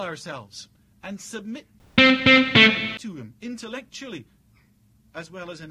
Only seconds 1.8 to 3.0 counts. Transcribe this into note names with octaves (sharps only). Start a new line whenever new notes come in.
C4
C4
A3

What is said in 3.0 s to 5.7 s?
to Him intellectually as well as in